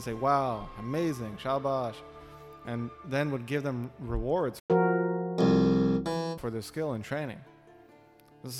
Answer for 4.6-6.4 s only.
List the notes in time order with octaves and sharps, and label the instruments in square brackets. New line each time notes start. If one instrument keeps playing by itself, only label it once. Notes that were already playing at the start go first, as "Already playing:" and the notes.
[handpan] F3 F#4 A#4
[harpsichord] C2 F2
E3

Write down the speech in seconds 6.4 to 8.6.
for their skill and training. This